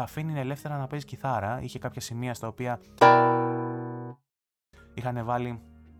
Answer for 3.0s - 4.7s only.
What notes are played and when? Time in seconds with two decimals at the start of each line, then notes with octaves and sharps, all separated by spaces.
3.01 B2 E4 A#4 D5 G5 A5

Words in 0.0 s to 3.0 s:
αφήνει ελεύθερα να παίζεις κιθάρα. Είχε κάποια σημεία στα οποία